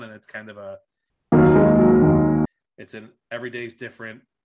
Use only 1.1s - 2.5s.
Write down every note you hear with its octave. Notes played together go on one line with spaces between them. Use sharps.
D#2 D#3 F#3 A#3
G#3
F#3
D#2 D#3